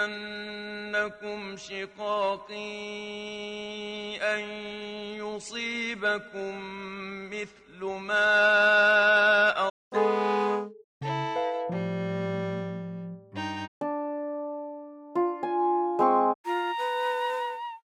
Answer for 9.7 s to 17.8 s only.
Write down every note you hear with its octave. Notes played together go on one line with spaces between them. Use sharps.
G#3 B3 G#4 A4 G#5
C#3 E4 A4
B4 F5
A2 F3 G3
G2 D#4 G5
D4
F4
G#5
G#3 C4 C#6
F4 A#5
B4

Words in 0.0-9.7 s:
بينكم شقاقي أن يصيبكم مثل ما